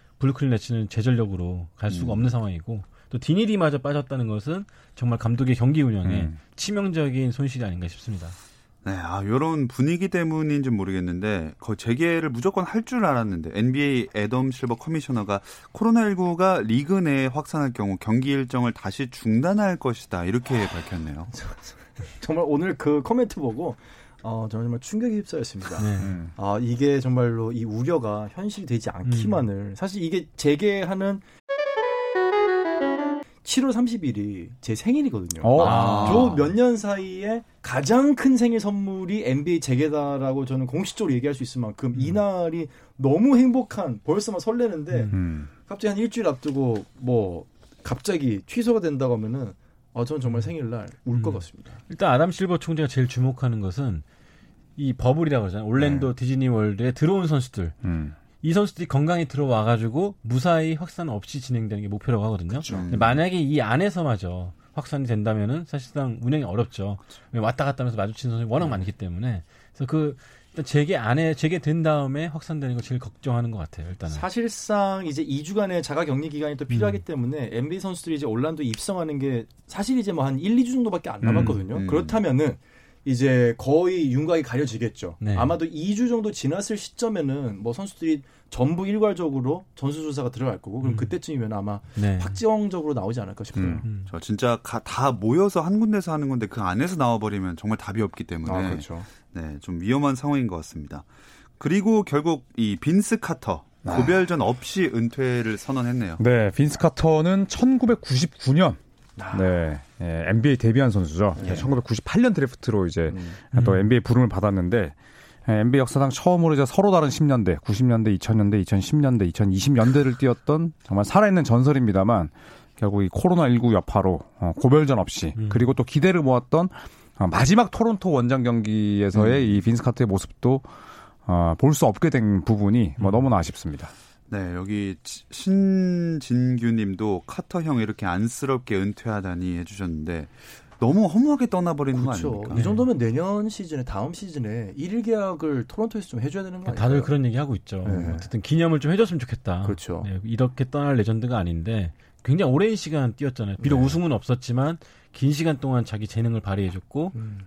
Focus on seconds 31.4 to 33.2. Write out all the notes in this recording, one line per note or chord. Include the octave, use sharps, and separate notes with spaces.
C#5
D5
C#5
A4
B4
F#4
G#4
F#4
E4
C#4
D4